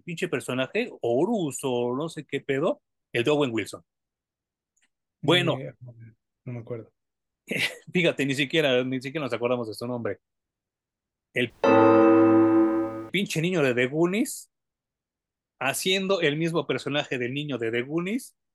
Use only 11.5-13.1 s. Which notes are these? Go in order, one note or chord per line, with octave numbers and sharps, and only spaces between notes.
A2 C4 E4 A#4 C#5 G5 A5 D#6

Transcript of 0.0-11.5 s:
pinche personaje, Horus, o no sé qué pedo. El de Owen Wilson. Bueno. Eh, no me acuerdo. Fíjate, ni siquiera, ni siquiera nos acordamos de su nombre. El